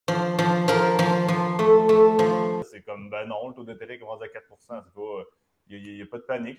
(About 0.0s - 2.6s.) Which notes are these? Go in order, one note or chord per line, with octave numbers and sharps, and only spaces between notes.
F3
F3
F3 A#4
F3
F3
A3
A3
F3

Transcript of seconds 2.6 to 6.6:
C'est comme, ben non, le taux d'intérêt commence à 4 Il n'y a, pas de panique.